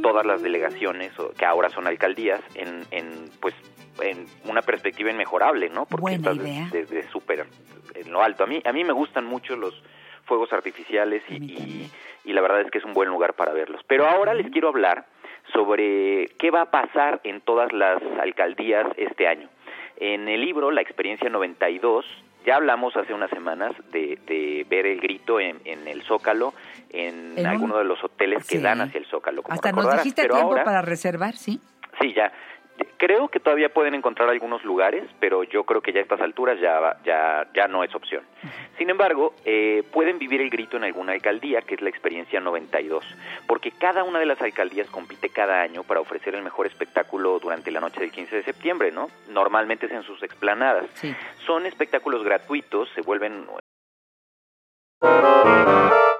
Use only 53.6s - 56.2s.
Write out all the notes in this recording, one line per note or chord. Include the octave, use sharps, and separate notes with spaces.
B2 E3 C4 C#4 D#4 A#4
C4 C#4 G4 G#4 C5 E5
E2 A2 F3 A#3
G2 D3 D#3 F#3 G3 A3
A4 A#4 D5 E5 F5 D6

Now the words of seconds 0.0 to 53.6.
todas las delegaciones que ahora son alcaldías en, en pues en una perspectiva inmejorable, ¿no? Porque Buena idea. desde súper en lo alto. A mí a mí me gustan mucho los fuegos artificiales y, y, y la verdad es que es un buen lugar para verlos. Pero ahora les quiero hablar sobre qué va a pasar en todas las alcaldías este año. En el libro La experiencia 92 ya hablamos hace unas semanas de, de ver el grito en, en el Zócalo, en, En un- alguno de los hoteles que Sí. dan hacia el Zócalo. Como Hasta nos dijiste Pero tiempo ahora- para reservar, ¿sí? Sí, ya. Creo que todavía pueden encontrar algunos lugares, pero yo creo que ya a estas alturas ya, ya, ya no es opción. Sin embargo, eh, pueden vivir el grito en alguna alcaldía, que es la experiencia 92, porque cada una de las alcaldías compite cada año para ofrecer el mejor espectáculo durante la noche del 15 de septiembre, ¿no? Normalmente es en sus explanadas. Sí. Son espectáculos gratuitos, se vuelven